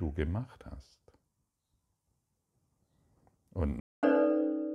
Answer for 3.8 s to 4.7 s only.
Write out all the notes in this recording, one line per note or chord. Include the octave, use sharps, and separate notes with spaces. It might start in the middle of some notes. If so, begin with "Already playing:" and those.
C#4 D#4 A4 B4 C5 D5